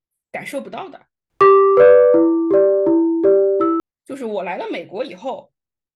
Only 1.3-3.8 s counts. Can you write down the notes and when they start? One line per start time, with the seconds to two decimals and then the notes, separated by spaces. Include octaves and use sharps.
1.41 G4 D6
1.77 B4 D5
2.14 E4
2.51 G4 D5
2.87 E4
3.24 G4 D5
3.60 E4 E6